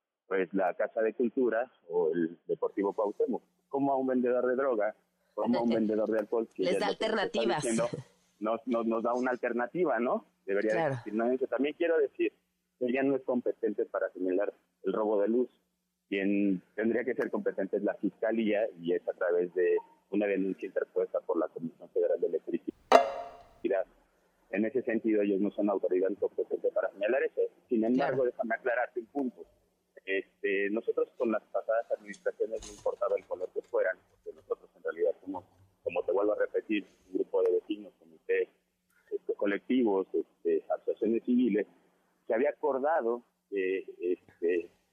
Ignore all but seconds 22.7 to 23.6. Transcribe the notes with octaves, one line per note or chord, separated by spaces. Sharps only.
C4 C#5 F5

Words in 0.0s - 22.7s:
pues la Casa de Cultura o el Deportivo Cuauhtémoc, como a un vendedor de droga, como a un vendedor de alcohol. Que les da alternativas. nos, nos, nos, da una alternativa, ¿no? Debería decir. ¿no? también quiero decir, ella no es competente para señalar el robo de luz. Quien tendría que ser competente es la Fiscalía y es a través de una denuncia interpuesta por la Comisión.